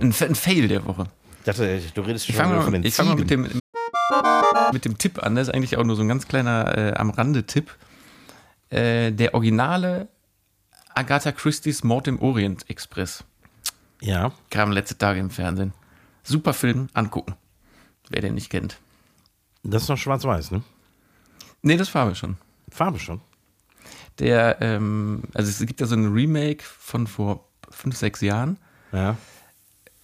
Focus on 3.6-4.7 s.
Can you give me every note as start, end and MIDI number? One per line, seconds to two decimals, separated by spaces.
3.75 3.87 70
3.94 4.10 77
3.94 4.10 86
4.11 4.20 61
4.11 4.20 62
4.11 4.20 72
4.11 4.20 86
4.11 4.20 89
4.24 4.41 58
4.24 4.41 63
4.24 4.41 78
4.24 4.41 79
4.24 4.41 84
4.24 4.41 86
4.42 4.51 68
4.42 4.51 70
4.42 4.51 74
4.42 4.51 86
4.54 4.69 57
4.54 4.69 58
4.54 4.69 74
4.54 4.69 80
4.54 4.69 89